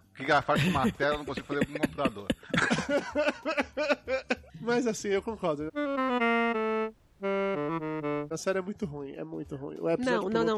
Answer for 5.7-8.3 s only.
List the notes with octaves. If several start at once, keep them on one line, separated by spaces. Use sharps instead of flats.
D4
C#4
C4
B3
A#3
A3
G3
D3
E3
D#3
D3